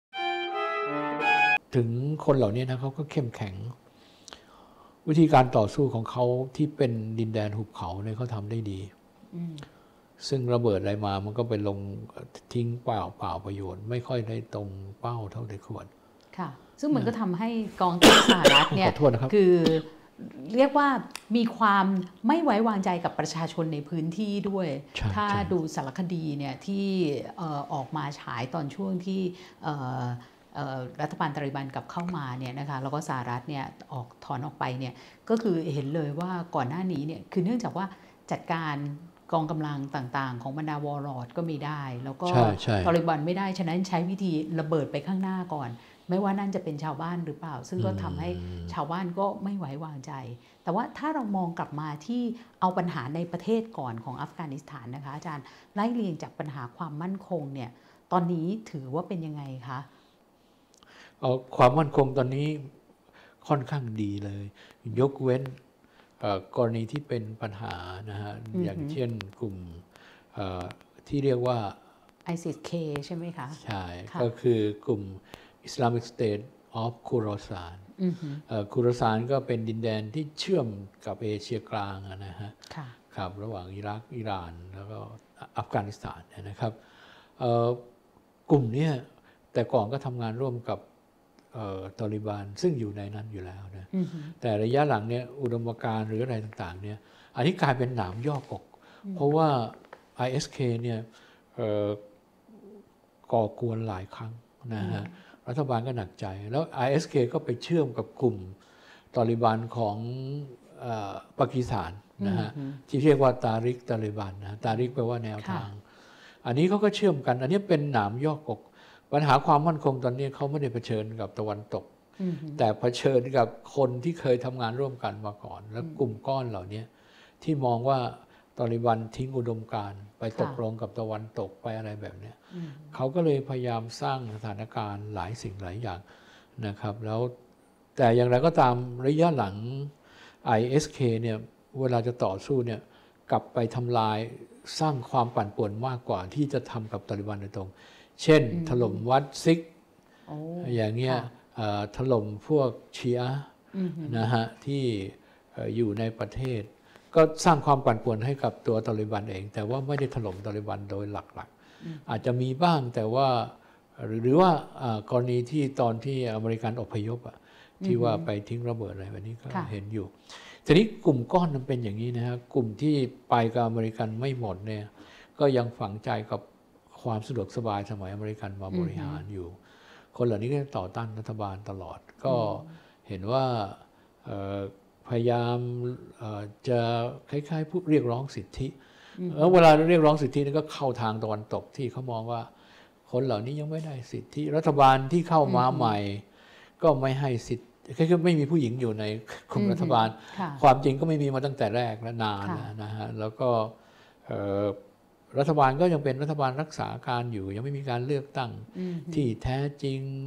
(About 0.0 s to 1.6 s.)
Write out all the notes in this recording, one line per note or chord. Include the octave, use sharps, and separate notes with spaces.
F4 G5
G#4 E5
D3
F#5 G#5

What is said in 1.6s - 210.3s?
ถึงคนเหล่านี้นะเขาก็เข้มแข็งวิธีการต่อสู้ของเขาที่เป็นดินแดนหุบเขาเนี่ยเขาทำได้ดีซึ่งระเบิดอะไรมามันก็ไปลงทิ้งเปล่าเปล่าประโยชน์ ไม่ค่อยได้ตรงเป้าเท่าที่ควรค่ะ ซึ่งมันก็ทำให้กองทัพสหรัฐเนี่ยขอโทษนะครับคือเรียกว่ามีความไม่ไว้วางใจกับประชาชนในพื้นที่ด้วยใช่ถ้าใช่ดูสารคดีเนี่ยที่เอ่อออกมาฉายตอนช่วงที่เอ่อเอ่อรัฐบาลตาลิบันกลับเข้ามาเนี่ยนะคะแล้วก็สหรัฐเนี่ยออกถอนออกไปเนี่ยก็คือเห็นเลยว่าก่อนหน้านี้เนี่ยคือเนื่องจากว่าจัดการกองกำลังต่างๆ ของบรรดาวอร์ลอดก็ไม่ได้ แล้วก็ใช่ใช่ตาลิบันไม่ได้ ฉะนั้นใช้วิธีระเบิดไปข้างหน้าก่อนไม่ว่านั่นจะเป็นชาวบ้านหรือเปล่า ซึ่งก็ทำให้ชาวบ้านก็ไม่ไว้วางใจแต่ว่าถ้าเรามองกลับมาที่เอาปัญหาในประเทศก่อนของอัฟกานิสถานนะคะอาจารย์ไล่เรียงจากปัญหาความมั่นคงเนี่ยตอนนี้ถือว่าเป็นยังไงคะเอ่อความมั่นคงตอนนี้ค่อนข้างดีเลยยกเว้นเอ่อกรณีที่เป็นปัญหานะฮะอย่างเช่นกลุ่มเอ่อที่เรียกว่า ISIS K ใช่ไหมคะ ใช่ค่ะก็คือกลุ่ม Islamic State of Khorasan อือฮึเอ่อคูรซานก็เป็นดินแดนที่เชื่อม กับเอเชียกลางอะนะฮะค่ะครับระหว่างอิรักอิหร่านแล้วก็อัฟกานิสถานเนยนะครับเอ่อกลุ่มเนี้ยแต่ก่อนก็ทำงานร่วมกับเอ่อตอริบานซึ่งอยู่ในนั้นอยู่แล้วนะอือฮึแต่ระยะหลังเนี่ยอุดมการณ์หรืออะไรต่างๆเนี่ยอันนี้กลายเป็นหนามย่อกกเพราะว่า ISK เนี่ย เอ่อก่อกวนหลายครั้งนะฮะ รัฐบาลก็หนักใจ แล้ว ISK ก็ไปเชื่อมกับกลุ่ม ตอริบันของเออปากีสถานนะฮะที่เรียกว่าตาริกตาลิบันนะตาริกแปลว่าแนวทางอันนี้เขาก็เชื่อมกัน อันนี้เป็นหนามย่อกกปัญหาความมั่นคงตอนนี้เขาไม่ได้เผชิญกับตะวันตกอือฮึแต่เผชิญกับคนที่เคยทำงานร่วมกันมาก่อน แล้วกลุ่มก้อนเหล่านี้ที่มองว่าตอริบันทิ้งอุดมการณ์ไปตกลงกับตะวันตกไปอะไรแบบเนี้ยเขาก็เลยพยายามสร้างสถานการณ์หลายสิ่งหลายอย่างนะครับ แล้วแต่อย่างไรก็ตามระยะหลัง ISK เนี่ย เวลาจะต่อสู้เนี่ยกลับไปทำลายสร้างความปั่นป่วนมากกว่าที่จะทำกับตาลิบันโดยตรงเช่นถล่มวัดซิกโอ้อย่างเงี้ยค่ะเอ่อถล่มพวกเชียร์นะฮะที่เอ่ออยู่ในประเทศก็สร้างความปั่นป่วนให้กับตัวตาลิบันเอง แต่ว่าไม่ได้ถล่มตาลิบันโดยหลักๆ อาจจะมีบ้างแต่ว่าหรือหรือว่าอ่ากรณีที่ตอนที่อเมริกันอพยพอะที่ว่าไปทิ้งระเบิดอะไรแบบนี้ก็ค่ะเห็นอยู่ทีนี้กลุ่มก้อนมันเป็นอย่างนี้นะฮะกลุ่มที่ไปกับอเมริกันไม่หมดเนี่ยก็ยังฝังใจกับความสะดวกสบายสมัยอเมริกันมาบริหารอยู่คนเหล่านี้ก็ต่อต้านรัฐบาลตลอด ก็เห็นว่าเอ่อพยายามเอ่อจะคล้ายๆผู้เรียกร้องสิทธิแล้วเวลาเรียกร้องสิทธินี่ก็เข้าทางตะวันตกที่เขามองว่าคนเหล่านี้ยังไม่ได้สิทธิ รัฐบาลที่เข้ามาใหม่ก็ไม่ให้สิทธิคือไม่มีผู้หญิงอยู่ในกลุ่มรัฐบาลค่ะความจริงก็ไม่มีมาตั้งแต่แรกและนานค่ะแล้วนะฮะแล้วก็เอ่อรัฐบาลก็ยังเป็นรัฐบาลรักษาการอยู่ ยังไม่มีการเลือกตั้งอืมที่แท้จริง